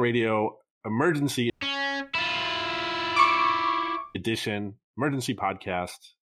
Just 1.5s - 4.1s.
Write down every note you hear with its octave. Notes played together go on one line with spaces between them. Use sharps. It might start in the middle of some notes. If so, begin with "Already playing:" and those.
C#4
E4 F4
C#6 D6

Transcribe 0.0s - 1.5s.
Radio emergency